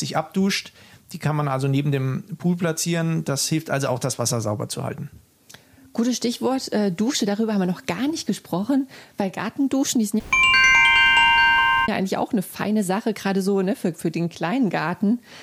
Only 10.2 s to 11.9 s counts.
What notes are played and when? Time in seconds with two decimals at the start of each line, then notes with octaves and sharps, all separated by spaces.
10.33 C6 D7
10.43 F7
10.54 G6 C7
10.64 C7
10.75 A#5 D7
10.85 G7
10.95 G6 F7
11.06 F7
11.17 A#5 F7
11.38 G6
11.58 C6